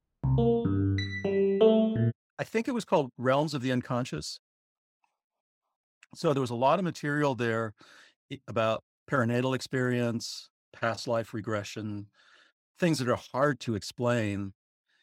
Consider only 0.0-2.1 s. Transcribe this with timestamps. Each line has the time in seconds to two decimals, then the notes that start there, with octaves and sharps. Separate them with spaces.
0.24 C2
0.38 A#3
0.65 G2
0.98 B6
1.25 G3
1.61 A3
1.96 A#2